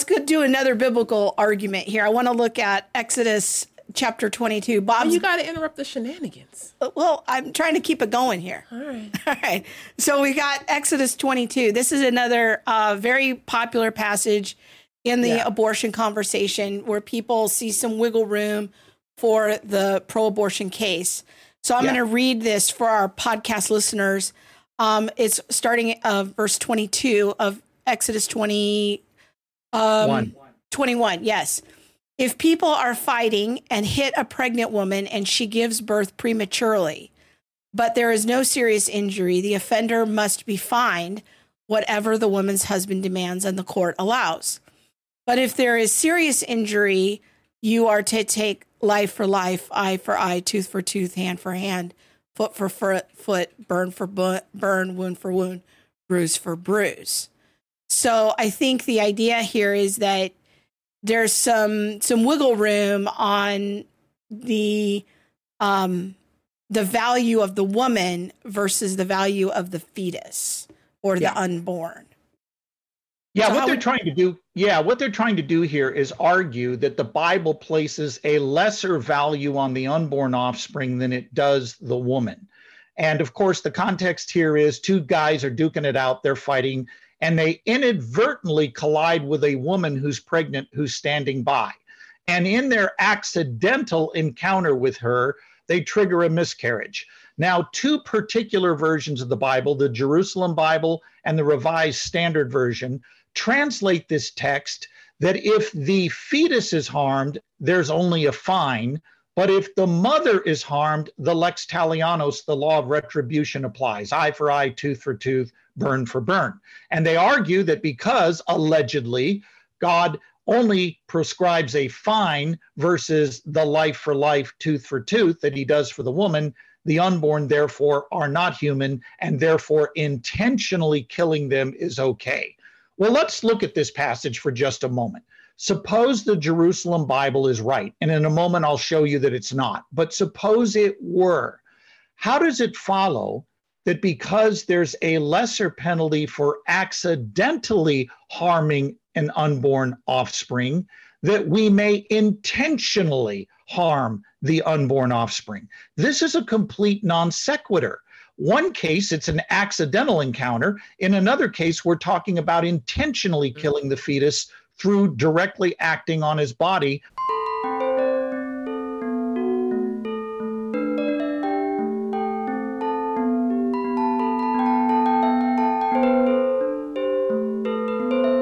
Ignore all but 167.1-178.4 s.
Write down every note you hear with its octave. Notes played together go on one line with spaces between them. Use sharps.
C6
A4 B5
B5
C4 G5
C5
C4 D5
C4
A4
B3
F#4
A3
A4
A3
D4 B4
D5
D4
E5
G4 G5
A3
A4 G5
C4
A4 A5
B3
G4
B5
B3
A5
A4 B5
B5
A5
B3 G5
A5
A4 A5
G5
B3 E5
G5
A4 A5
G5
B3 C5
B4
A4 C5
D4
G4 C5
A3
A4 B4
B4
B3
C5
E5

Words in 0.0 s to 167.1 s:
go do another biblical argument here. I want to look at Exodus chapter 22. Bob, oh, you got to interrupt the shenanigans. Uh, well, I'm trying to keep it going here. All right. All right. So we got Exodus 22. This is another uh, very popular passage in the yeah. abortion conversation where people see some wiggle room for the pro abortion case. So I'm yeah. going to read this for our podcast listeners. Um, it's starting uh, verse 22 of Exodus 20, um, 21. Yes. If people are fighting and hit a pregnant woman and she gives birth prematurely, but there is no serious injury, the offender must be fined whatever the woman's husband demands and the court allows. But if there is serious injury, you are to take life for life, eye for eye, tooth for tooth, hand for hand, foot for foot, foot burn for burn, wound for wound, bruise for bruise. So I think the idea here is that there's some some wiggle room on the um the value of the woman versus the value of the fetus or yeah. the unborn. Yeah, so what they're would... trying to do, yeah, what they're trying to do here is argue that the Bible places a lesser value on the unborn offspring than it does the woman. And of course, the context here is two guys are duking it out, they're fighting, and they inadvertently collide with a woman who's pregnant who's standing by. And in their accidental encounter with her, they trigger a miscarriage. Now, two particular versions of the Bible, the Jerusalem Bible and the Revised Standard Version, translate this text that if the fetus is harmed, there's only a fine. But if the mother is harmed, the lex talionis, the law of retribution applies eye for eye, tooth for tooth, burn for burn. And they argue that because allegedly God only prescribes a fine versus the life for life, tooth for tooth that he does for the woman, the unborn therefore are not human, and therefore intentionally killing them is okay. Well, let's look at this passage for just a moment. Suppose the Jerusalem Bible is right, and in a moment I'll show you that it's not, but suppose it were. How does it follow that because there's a lesser penalty for accidentally harming an unborn offspring, that we may intentionally harm the unborn offspring? This is a complete non sequitur. One case, it's an accidental encounter. In another case, we're talking about intentionally mm-hmm. killing the fetus through directly acting on his body